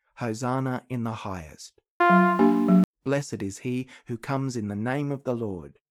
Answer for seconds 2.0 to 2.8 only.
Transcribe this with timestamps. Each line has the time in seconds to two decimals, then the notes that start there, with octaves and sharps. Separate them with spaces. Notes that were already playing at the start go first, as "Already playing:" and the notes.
Already playing: F4
2.10 F#3
2.39 A#3 D4 G4
2.69 F#3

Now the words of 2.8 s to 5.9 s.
Blessed is he who comes in the name of the Lord.